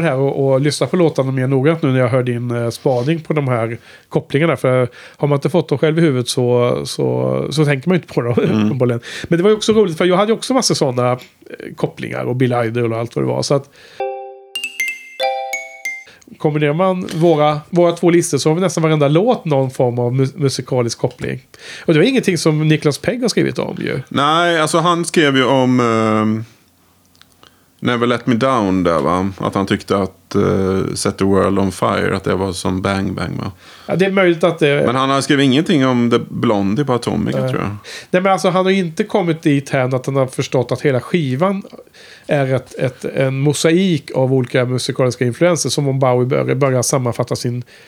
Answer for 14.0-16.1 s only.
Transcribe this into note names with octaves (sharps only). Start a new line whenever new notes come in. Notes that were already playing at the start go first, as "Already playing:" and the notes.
Already playing: G4 C5 G5
F7
E7
C7
E7
C5 E5 G5
C#7
C7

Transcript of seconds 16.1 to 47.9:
kombinerar man våra, våra två listor så har vi nästan varenda låt någon form av mu- musikalisk koppling. Och det var ingenting som Niklas Pegg har skrivit om ju. Nej, alltså han skrev ju om ehm, Never Let Me Down där va. Att han tyckte att eh, Set the World On Fire, att det var som Bang Bang va. Ja, det är möjligt att det... Men han har skrivit ingenting om The Blondie på Atomica Nej. tror jag. Nej men alltså han har inte kommit dit här att han har förstått att hela skivan är ett, ett, en mosaik av olika musikaliska influenser. Som om Bowie börjar, börjar sammanfatta sin,